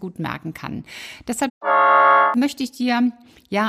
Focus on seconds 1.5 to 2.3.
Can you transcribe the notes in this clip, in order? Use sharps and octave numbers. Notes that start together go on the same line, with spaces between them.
G#3 D4 D#4 C#5 E5 F5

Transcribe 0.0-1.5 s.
gut merken kann. Deshalb